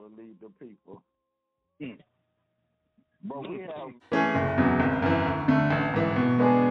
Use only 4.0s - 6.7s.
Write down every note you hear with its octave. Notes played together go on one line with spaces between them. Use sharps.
E3 A3 C#4 G#4
F#1
E2 C#3 F#3
G#1
F#2 E3
D2
D3 A3
A1
G#2 E3
B2
G#3 B3 D4 G#4